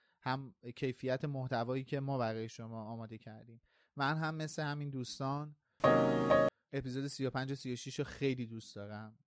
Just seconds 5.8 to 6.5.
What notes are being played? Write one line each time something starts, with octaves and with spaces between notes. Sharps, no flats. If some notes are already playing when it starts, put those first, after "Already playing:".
C3 D#3 F#3 A#3 C#4 C#5 D#5
C#5 D#5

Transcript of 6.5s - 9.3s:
اپیزود 35 و 36 رو خیلی دوست دارم.